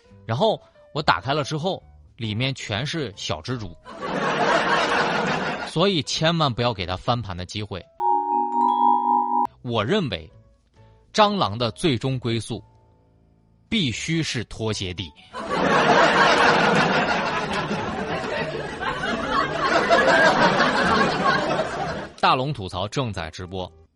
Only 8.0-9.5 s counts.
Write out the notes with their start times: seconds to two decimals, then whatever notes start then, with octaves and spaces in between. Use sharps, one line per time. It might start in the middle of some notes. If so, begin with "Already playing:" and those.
Already playing: F#4 G#5 A#5
8.11 D4
8.32 B3
8.52 B3 A#5
8.61 B5
8.68 G#5 A#5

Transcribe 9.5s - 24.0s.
我认为，蟑螂的最终归宿必须是拖鞋底。大龙吐槽正在直播。